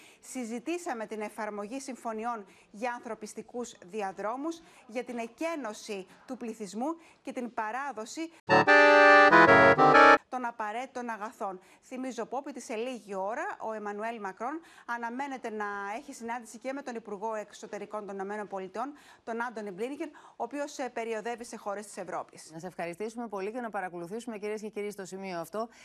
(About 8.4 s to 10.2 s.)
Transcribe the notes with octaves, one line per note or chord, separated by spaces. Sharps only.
A2 D3 F#3 A5 A#5
D4 G4 G#4 D5 G5 A5
E3 G#3 E4 F4 B4 D#5
F#2 A2 C#3 A#4 C#5 E5
D3 D#3 C4 G4
C#4 D#4 A4 A#4 D5 G#5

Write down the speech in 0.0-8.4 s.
Συζητήσαμε την εφαρμογή συμφωνιών για ανθρωπιστικούς διαδρόμους, για την εκένωση του πληθυσμού και την παράδοση